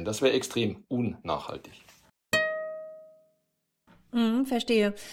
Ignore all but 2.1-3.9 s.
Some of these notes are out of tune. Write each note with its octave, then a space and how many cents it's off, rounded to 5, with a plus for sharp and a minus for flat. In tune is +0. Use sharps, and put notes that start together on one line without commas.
D#5 +20